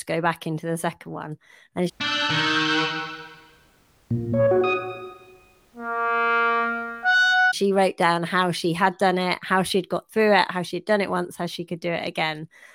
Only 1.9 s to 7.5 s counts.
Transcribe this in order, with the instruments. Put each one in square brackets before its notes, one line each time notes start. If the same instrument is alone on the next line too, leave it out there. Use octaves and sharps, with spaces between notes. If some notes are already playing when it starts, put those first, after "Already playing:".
[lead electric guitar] D4 D5 [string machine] E6 F#6 G6
[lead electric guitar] D#3
[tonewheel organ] A#2
C#5
F#4
D#6
[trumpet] A#3
F#5